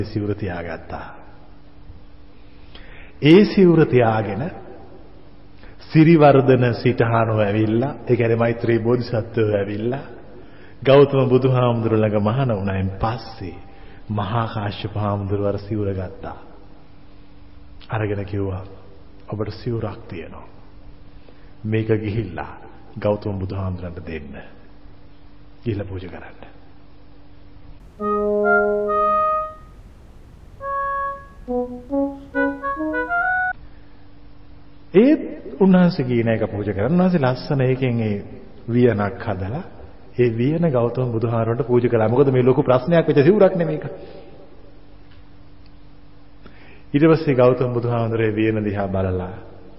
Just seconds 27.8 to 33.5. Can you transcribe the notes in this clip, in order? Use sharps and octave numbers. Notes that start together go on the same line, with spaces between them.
G#3 D#5
F5
D#5
C#5
B3
C#4
C#4 B4
C#5
D#4
B4
F5
F#5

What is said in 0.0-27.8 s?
සිවුර තියාගත්තා. ඒ සිවුර තියාගෙන සිරිවර්ධන සිටහනෝ ඇවිල්ලා ඒ කියන්නේ මෛත්‍රී බෝධිසත්වෝ ඇවිල්ලා ගෞතම බුදුහාමුදුර ළඟ මහාන වුණායින් පස්සේ මහා කාශ්‍යප හාමුදුරුවෝ සිවුර ගත්තා. අරගෙන කිව්වා ඔබට සිවුරක් තියෙනවා. මේක ගිහිල්ලා ගෞතම බුදුහාමුදුරන්ට දෙන්න. ගිහිල්ලා පූජා කරන්න.